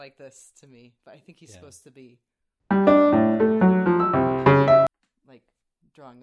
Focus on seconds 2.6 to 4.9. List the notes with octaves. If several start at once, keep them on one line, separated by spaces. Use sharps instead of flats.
G3
D4
A2
A3
F#3
F3
E6
C2
C#3
E5